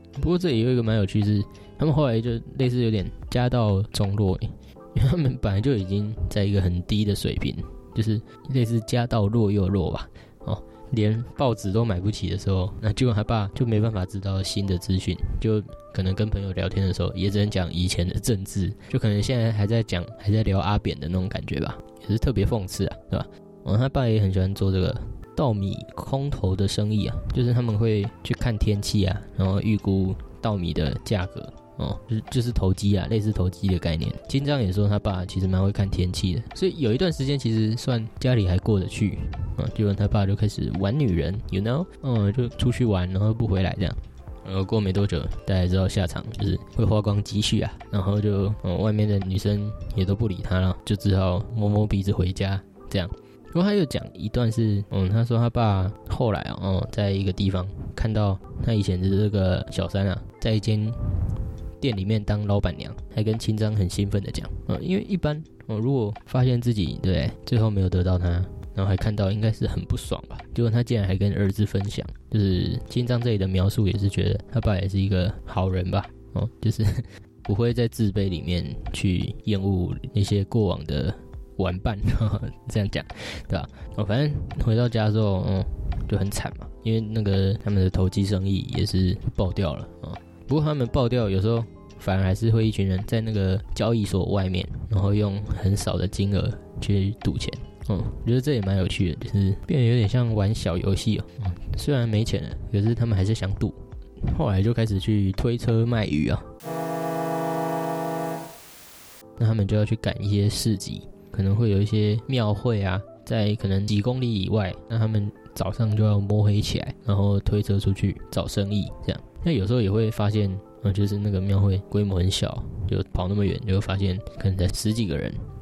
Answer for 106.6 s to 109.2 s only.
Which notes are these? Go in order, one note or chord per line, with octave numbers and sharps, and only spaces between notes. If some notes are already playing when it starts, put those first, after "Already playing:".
C#3 E3 A#3